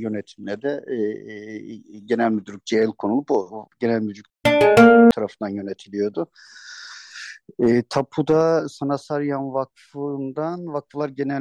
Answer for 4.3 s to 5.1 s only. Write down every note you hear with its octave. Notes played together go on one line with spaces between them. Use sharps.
D4
G#3
A#3